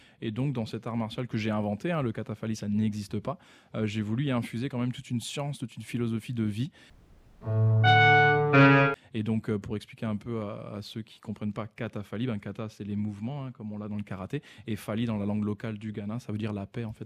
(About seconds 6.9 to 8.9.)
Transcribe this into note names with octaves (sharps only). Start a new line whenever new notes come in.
A2
D3 F#5
C#3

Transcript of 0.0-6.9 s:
Et donc, dans cet art martial que j'ai inventé, hein, le katafali, ça n'existe pas, euh, j'ai voulu y infuser quand même toute une science, toute une philosophie de vie.